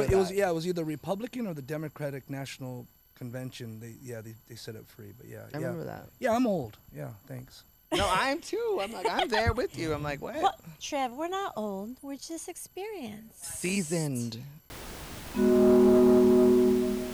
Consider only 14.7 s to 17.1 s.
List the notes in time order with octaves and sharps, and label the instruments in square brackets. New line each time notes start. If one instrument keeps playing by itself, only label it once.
[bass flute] G#3 [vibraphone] B3 F#4